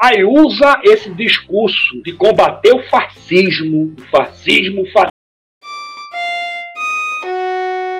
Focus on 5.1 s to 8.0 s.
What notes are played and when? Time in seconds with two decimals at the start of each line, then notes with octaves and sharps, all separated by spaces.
5.64 D6
6.13 F5
6.77 D#6
7.26 F#4